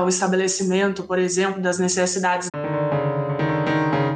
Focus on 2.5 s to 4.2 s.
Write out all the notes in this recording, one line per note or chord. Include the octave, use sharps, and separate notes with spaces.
D3
D#3
D3
C#3
D3
D#3
D3
D#3
C#3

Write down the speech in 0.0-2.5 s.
o estabelecimento, por exemplo, das necessidades